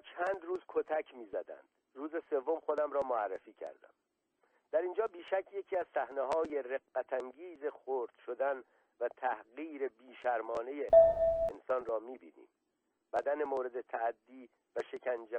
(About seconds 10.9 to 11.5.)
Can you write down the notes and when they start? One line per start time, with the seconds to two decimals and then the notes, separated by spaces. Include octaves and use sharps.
10.93 E5